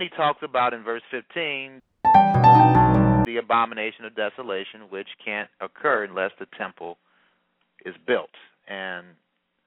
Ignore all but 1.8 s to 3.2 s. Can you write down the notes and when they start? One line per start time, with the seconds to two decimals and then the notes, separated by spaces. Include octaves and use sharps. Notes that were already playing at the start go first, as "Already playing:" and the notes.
2.05 A5
2.14 G3 G5
2.34 B2
2.44 A5
2.55 D#4 G5
2.75 B1 A5
2.94 G3